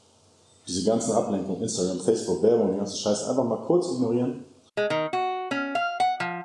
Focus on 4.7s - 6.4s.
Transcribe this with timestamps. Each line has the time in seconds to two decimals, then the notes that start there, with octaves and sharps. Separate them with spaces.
4.77 G#3
4.90 D#3
5.13 F#4
5.51 C#4
5.75 F5
6.00 F#5
6.20 F3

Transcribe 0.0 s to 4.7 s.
Diese ganzen Ablenkungen, Instagram, Facebook, Werbung, den ganzen Scheiß einfach mal kurz ignorieren